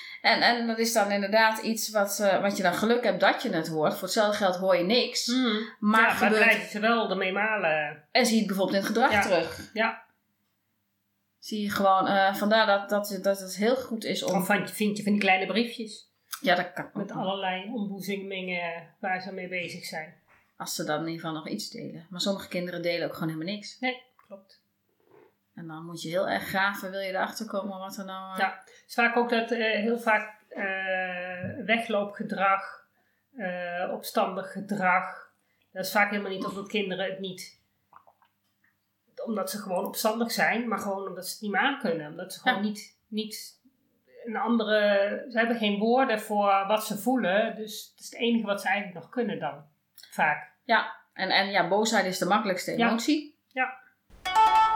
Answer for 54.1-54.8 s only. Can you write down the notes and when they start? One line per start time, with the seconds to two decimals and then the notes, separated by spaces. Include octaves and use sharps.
54.26 F#4
54.35 A4
54.46 F#4
54.55 A4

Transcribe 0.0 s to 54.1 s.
En, en dat is dan inderdaad iets wat, eh, wat je dan geluk hebt dat je het hoort. Voor hetzelfde geld hoor je niks. Maar, Maar ja, maar gebeurt, blijven ze wel ermee malen. en zie je het bijvoorbeeld in het gedrag terug. Ja. Zie je gewoon, eh, vandaar dat, dat, dat het heel goed is om... Of vind je, vind je van die kleine briefjes. Ja, dat kan. Met allerlei ontboezemingen waar ze mee bezig zijn. Als ze dan in ieder geval nog iets delen. Maar sommige kinderen delen ook gewoon helemaal niks. Nee, klopt. En dan moet je heel erg graven, wil je erachter komen wat er nou... eh, Ja, het is vaak ook dat eh, heel vaak wegloopgedrag, opstandig gedrag. Dat is vaak helemaal niet omdat kinderen het niet. Omdat ze gewoon opstandig zijn, maar gewoon omdat ze het niet meer aan kunnen. Omdat ze gewoon Ja. niet, niet een andere. Ze hebben geen woorden voor wat ze voelen. Dus het is het enige wat ze eigenlijk nog kunnen dan. Vaak. Ja, en, en ja, boosheid is de makkelijkste Ja. emotie.